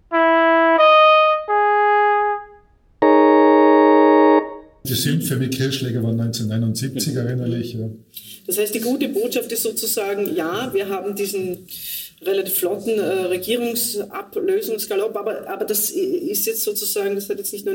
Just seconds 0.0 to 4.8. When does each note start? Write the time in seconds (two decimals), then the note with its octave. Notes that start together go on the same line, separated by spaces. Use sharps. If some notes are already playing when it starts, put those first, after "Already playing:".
0.13 E4
0.78 D#5
1.50 G#4
3.02 D#4 G#4 A#4 C#5 A#5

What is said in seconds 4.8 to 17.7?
Die Sümpfe mit Kirschläger waren 1979 ja. erinnerlich. Ja. Das heißt, die gute Botschaft ist sozusagen, ja, wir haben diesen relativ flotten äh, Regierungsablösungsgalopp, aber, aber das ist jetzt sozusagen, das hat jetzt nicht nur